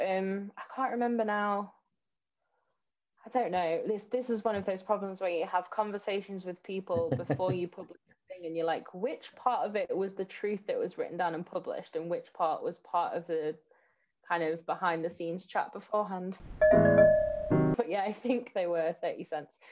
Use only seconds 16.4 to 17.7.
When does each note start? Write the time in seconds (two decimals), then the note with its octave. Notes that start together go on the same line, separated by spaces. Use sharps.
16.61 D#5
16.71 A2 E3 G#3 B3 E5
16.85 D5
16.98 D#5
17.50 C3 D#3 F#3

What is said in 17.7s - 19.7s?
But yeah, I think they were 30 cents.